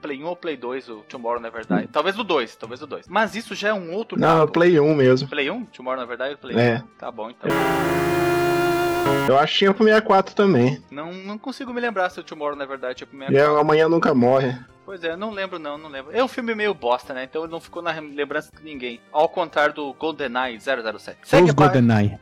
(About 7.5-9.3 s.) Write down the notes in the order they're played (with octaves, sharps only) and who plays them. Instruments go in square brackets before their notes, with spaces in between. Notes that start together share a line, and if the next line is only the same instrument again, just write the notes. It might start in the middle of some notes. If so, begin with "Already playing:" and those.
Already playing: [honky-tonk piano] F2 C#3 E3
[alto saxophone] G4
F4
[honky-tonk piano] C#3 [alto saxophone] E4